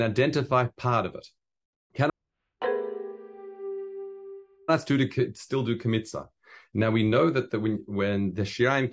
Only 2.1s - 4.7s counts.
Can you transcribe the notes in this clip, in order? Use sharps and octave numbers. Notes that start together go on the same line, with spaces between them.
A3 B3 G4 G#4 A#4 C5 F#5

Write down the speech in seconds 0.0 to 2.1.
identify part of it. Can